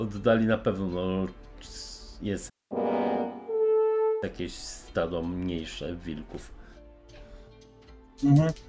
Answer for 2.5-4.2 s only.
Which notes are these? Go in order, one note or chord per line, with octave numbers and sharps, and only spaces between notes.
F#2 A#2 G3 G#3 A#3 B3
A4